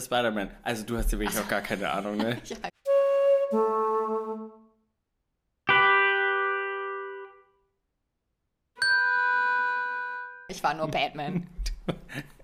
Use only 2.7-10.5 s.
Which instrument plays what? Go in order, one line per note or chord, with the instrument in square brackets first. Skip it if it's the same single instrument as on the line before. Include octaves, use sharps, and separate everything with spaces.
[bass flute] C#5
A3
[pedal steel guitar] G4 B4
[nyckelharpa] B4 [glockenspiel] G6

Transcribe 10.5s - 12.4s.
ich war nur Batman.